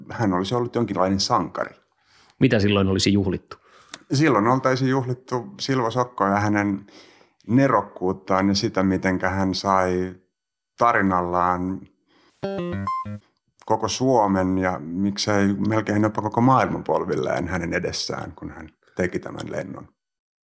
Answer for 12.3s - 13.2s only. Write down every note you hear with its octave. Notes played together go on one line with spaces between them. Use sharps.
G3
F3
G2
C6
G#2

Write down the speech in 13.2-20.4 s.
koko Suomen ja miksei melkein jopa koko maailman polvilleen hänen edessään, kun hän teki tämän lennon.